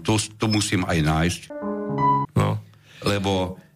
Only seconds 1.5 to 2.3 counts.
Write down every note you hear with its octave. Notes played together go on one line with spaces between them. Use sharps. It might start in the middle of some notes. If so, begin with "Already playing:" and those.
Already playing: D4
G#3
C#3
B5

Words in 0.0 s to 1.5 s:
To, to musím aj nájsť.